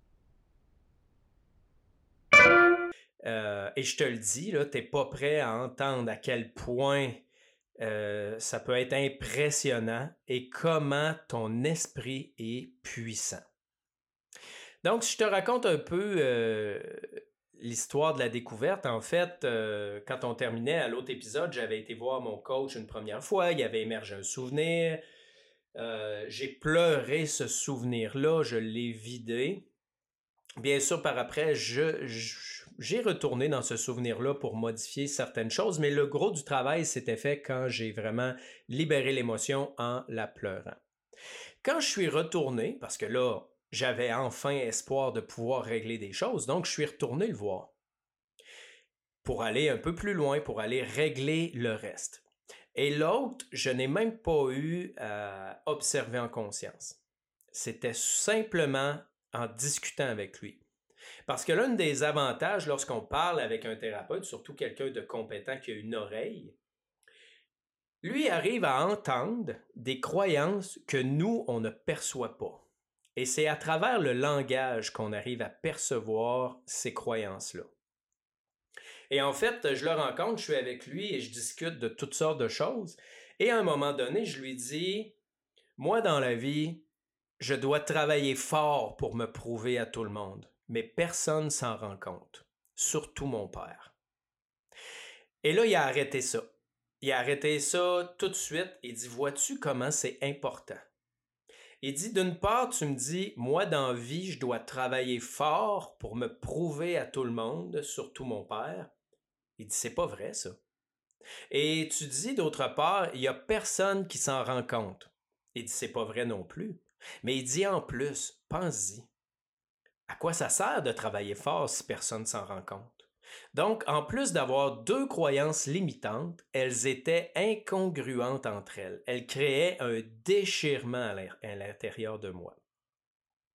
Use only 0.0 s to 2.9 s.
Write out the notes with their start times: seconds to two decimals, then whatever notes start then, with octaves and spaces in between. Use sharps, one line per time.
2.33 D5
2.39 B4
2.45 F4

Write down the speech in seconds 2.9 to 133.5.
euh, et je te le dis, tu n'es pas prêt à entendre à quel point ça peut être impressionnant et comment ton esprit est puissant. Donc, si je te raconte un peu l'histoire de la découverte, en fait, euh, quand on terminait à l'autre épisode, j'avais été voir mon coach une première fois, il avait émergé un souvenir. Euh, j'ai pleuré ce souvenir-là, je l'ai vidé. Bien sûr, par après, j'ai retourné dans ce souvenir-là pour modifier certaines choses, mais le gros du travail s'était fait quand j'ai vraiment libéré l'émotion en la pleurant. Quand je suis retourné, parce que là, j'avais enfin espoir de pouvoir régler des choses, donc je suis retourné le voir pour aller un peu plus loin, pour aller régler le reste. Et l'autre, je n'ai même pas eu à observer en conscience. C'était simplement en discutant avec lui. Parce que l'un des avantages lorsqu'on parle avec un thérapeute, surtout quelqu'un de compétent qui a une oreille, lui arrive à entendre des croyances que nous, on ne perçoit pas. Et c'est à travers le langage qu'on arrive à percevoir ces croyances-là. Et en fait, je le rencontre, je suis avec lui et je discute de toutes sortes de choses. Et à un moment donné, je lui dis, moi dans la vie, je dois travailler fort pour me prouver à tout le monde, mais personne s'en rend compte, surtout mon père. Et là, il a arrêté ça. Il a arrêté ça tout de suite et dit, vois-tu comment c'est important? Il dit d'une part, tu me dis, moi dans vie, je dois travailler fort pour me prouver à tout le monde, surtout mon père. Il dit, c'est pas vrai ça. Et tu dis d'autre part, il y a personne qui s'en rend compte. Il dit, c'est pas vrai non plus. Mais il dit en plus, pense-y. À quoi ça sert de travailler fort si personne s'en rend compte? Donc, en plus d'avoir deux croyances limitantes, elles étaient incongruentes entre elles. Elles créaient un déchirement à l'intérieur de moi.